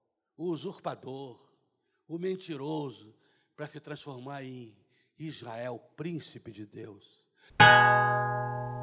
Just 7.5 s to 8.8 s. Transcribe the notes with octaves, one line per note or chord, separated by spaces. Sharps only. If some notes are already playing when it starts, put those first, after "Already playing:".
B2 G#3 F#5 G#5